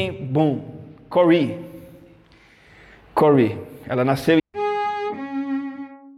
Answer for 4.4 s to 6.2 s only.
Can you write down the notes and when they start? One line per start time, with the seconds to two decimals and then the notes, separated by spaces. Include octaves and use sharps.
4.55 G#4
5.15 C#4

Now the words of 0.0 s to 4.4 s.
Bom. Corey. Corey. Ela nasceu